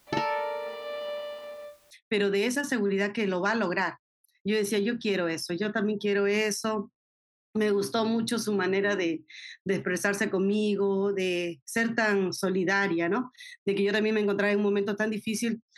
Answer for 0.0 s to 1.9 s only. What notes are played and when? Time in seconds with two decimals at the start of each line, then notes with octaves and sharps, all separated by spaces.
0.13 A4 A#4 D5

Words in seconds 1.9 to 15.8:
pero de esa seguridad que lo va a lograr. Yo decía, yo quiero eso, yo también quiero eso, me gustó mucho su manera de, expresarse conmigo, de ser tan solidaria, ¿no? De que yo también me encontraba en un momento tan difícil,